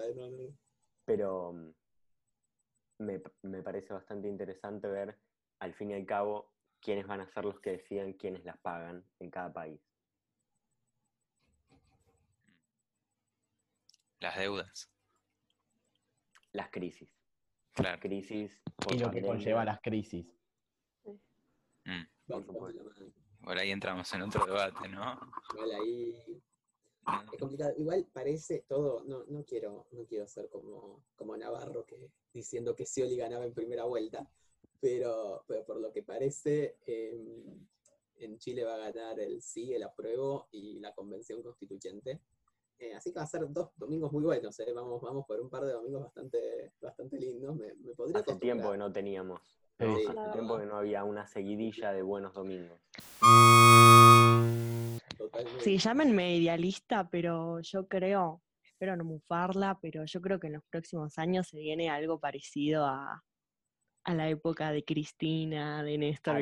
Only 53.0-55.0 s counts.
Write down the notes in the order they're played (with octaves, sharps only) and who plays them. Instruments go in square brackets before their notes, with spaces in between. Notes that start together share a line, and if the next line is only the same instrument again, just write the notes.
[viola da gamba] A#2 [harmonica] C#6 D#6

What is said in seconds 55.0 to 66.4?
totalmente. Sí, llámenme idealista, pero yo creo, espero no mufarla, pero yo creo que en los próximos años se viene algo parecido a, a la época de Cristina, de Néstor, Alca.